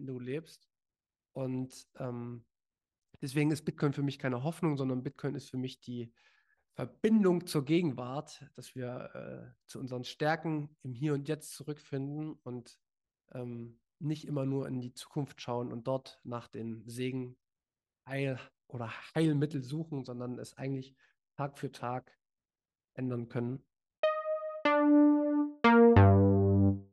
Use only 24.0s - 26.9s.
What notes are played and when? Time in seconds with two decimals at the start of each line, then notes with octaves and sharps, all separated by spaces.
24.03 D#5
24.65 D4
25.64 A#3
25.96 G2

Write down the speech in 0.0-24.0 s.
du lebst. Und ähm, Deswegen ist Bitcoin für mich keine Hoffnung, sondern Bitcoin ist für mich die Verbindung zur Gegenwart, dass wir äh, zu unseren Stärken im Hier und Jetzt zurückfinden und ähm, nicht immer nur in die Zukunft schauen und dort nach den Segen Heil oder Heilmittel suchen, sondern es eigentlich Tag für Tag ändern können